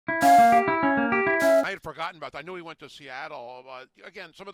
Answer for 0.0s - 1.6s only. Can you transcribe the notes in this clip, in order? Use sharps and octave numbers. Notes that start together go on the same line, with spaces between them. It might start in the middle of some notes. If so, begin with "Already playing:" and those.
E4
C#4 F5
A#3
G4
E4
C#4
A#3
G4
E4
C#4 E5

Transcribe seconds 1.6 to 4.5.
I had forgotten about that. I knew he went to Seattle. But again, some of